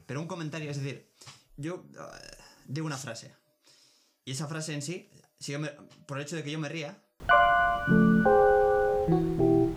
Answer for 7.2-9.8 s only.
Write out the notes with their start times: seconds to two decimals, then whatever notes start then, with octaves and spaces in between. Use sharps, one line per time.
7.29 D5 F5 C6 D6 F#6
7.87 C#3 F3 A3
8.25 G#4 C5 G5
9.08 E3 F#4
9.38 B2 E4 G4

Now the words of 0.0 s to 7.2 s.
Pero un comentario, es decir, yo uh, digo una frase. Y esa frase en sí, si por el hecho de que yo me ría,